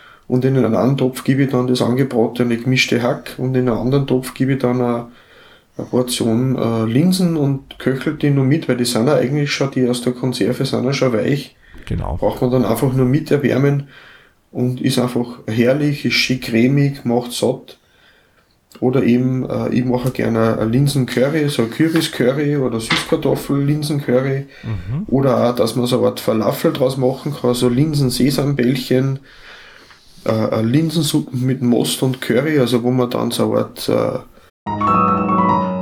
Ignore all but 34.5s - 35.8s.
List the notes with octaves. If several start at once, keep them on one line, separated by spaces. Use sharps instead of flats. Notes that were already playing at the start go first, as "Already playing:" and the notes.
G#2 A#5
C#6
F#3 B3 E6
D#6
G#2 E6
E6
F#3 B3 C#6
B5
F#2 A#5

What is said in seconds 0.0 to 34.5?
und in einen anderen Topf gebe ich dann das angebratene gemischte Hack und in einen anderen Topf gebe ich dann eine, eine Portion äh, Linsen und köchel die nur mit, weil die sind ja eigentlich schon, die aus der Konserve sind ja schon weich. Genau. Braucht man dann einfach nur mit erwärmen und ist einfach herrlich, ist schick cremig, macht satt oder eben, äh, ich mache gerne ein Linsen-Curry, so Kürbis-Curry oder Süßkartoffel-Linsen-Curry. Mhm. Oder auch, dass man so eine Art Falafel draus machen kann, so Linsen-Sesambällchen, äh, Linsensuppen mit Most und Curry, also wo man dann so eine Art äh,